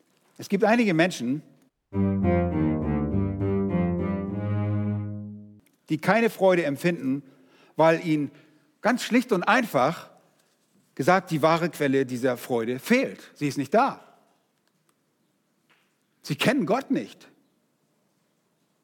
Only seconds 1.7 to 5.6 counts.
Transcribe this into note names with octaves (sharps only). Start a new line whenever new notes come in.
G2 G3
F2 F3
D#2 D#3
D2 D3
G2 G3
G2 G3
F2 F3
G2 G3
G#2 G#3